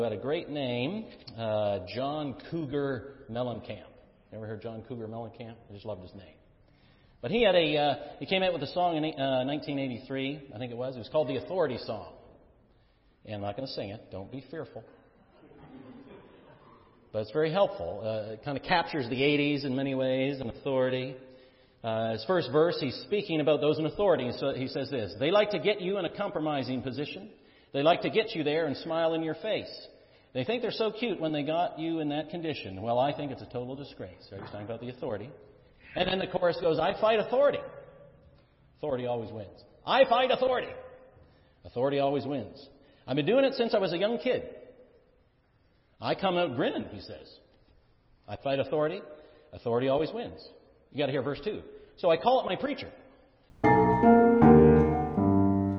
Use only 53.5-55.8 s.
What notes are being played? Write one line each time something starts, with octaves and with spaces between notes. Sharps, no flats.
B1 A4 G#5 A#5 A6 C7
A#3 C4 F5
D#2 D3 G4 A#4 F#5
F#5
G2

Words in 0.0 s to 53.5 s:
had a great name, uh, John Cougar Mellencamp. Ever heard John Cougar Mellencamp? I just loved his name. But he had a uh, he came out with a song in uh, 1983, I think it was. It was called the Authority Song. And I'm not going to sing it. Don't be fearful. But it's very helpful. Uh, it kind of captures the 80s in many ways and authority. Uh, his first verse, he's speaking about those in authority. So he says this They like to get you in a compromising position. They like to get you there and smile in your face. They think they're so cute when they got you in that condition. Well, I think it's a total disgrace. So he's talking about the authority. And then the chorus goes, I fight authority. Authority always wins. I fight authority. Authority always wins. I've been doing it since I was a young kid. I come out grinning, he says. I fight authority. Authority always wins. You got to hear verse 2. So I call up my preacher.